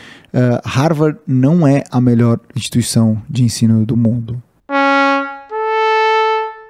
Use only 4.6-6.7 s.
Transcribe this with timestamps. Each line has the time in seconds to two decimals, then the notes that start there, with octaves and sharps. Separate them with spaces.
4.72 C#4
5.52 A4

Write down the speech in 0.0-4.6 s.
é, Harvard não é a melhor instituição de ensino do mundo.